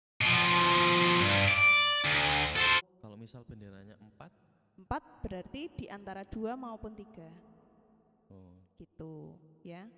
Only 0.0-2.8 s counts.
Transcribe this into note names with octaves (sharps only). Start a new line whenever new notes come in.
B2 F3
G2
D5
D2
A4 C5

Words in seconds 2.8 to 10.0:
Kalau misal benderanya empat, empat berarti di antara dua maupun tiga, oh gitu, ya.